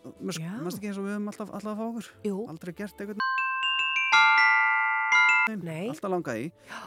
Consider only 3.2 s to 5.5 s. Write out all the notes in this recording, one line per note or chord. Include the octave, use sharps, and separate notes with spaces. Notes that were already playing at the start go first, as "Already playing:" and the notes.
Already playing: C6 G6
E7
F7
E7
D7
A5 D6 F6 C7
B6
B5 F6 C7
E7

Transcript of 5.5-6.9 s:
veginn, Nei. alltaf langað í